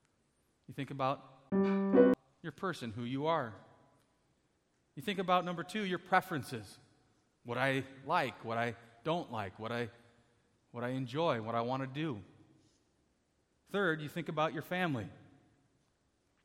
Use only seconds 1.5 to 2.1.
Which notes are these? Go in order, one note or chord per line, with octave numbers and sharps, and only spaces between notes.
G3
C4 F#4 B4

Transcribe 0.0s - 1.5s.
You think about